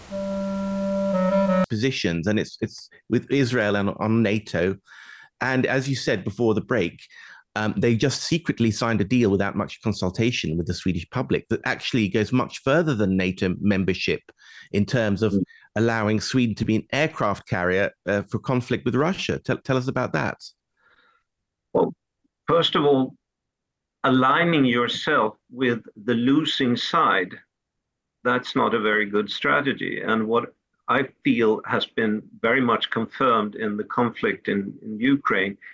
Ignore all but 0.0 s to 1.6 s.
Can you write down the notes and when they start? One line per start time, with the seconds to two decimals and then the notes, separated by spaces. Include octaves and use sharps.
0.11 G3
1.13 F#3
1.30 G3
1.48 F#3